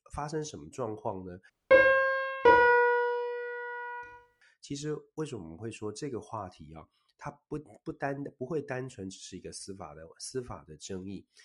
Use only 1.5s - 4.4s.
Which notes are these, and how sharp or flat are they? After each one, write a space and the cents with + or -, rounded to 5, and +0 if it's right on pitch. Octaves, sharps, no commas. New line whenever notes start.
C5 +35
B4 -40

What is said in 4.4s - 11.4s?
其实为什么我们会说这个话题啊？它不不单不会单纯只是一个司法的司法的争议，